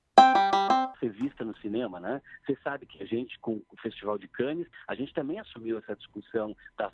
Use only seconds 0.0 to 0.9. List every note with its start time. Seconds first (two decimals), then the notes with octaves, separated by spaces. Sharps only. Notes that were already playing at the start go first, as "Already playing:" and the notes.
0.18 C4 G5
0.35 G3
0.53 G3
0.70 C4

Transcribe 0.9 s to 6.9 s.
ser vista no cinema, né? Você sabe que a gente com o Festival de Cannes, a gente também assumiu essa discussão das